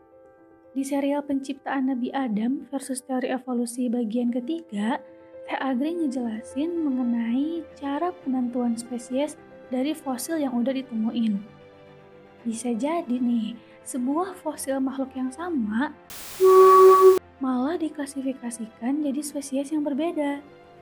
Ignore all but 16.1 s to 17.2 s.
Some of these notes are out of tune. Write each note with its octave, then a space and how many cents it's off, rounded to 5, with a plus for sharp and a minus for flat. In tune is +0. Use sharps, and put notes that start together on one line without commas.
F#4 +35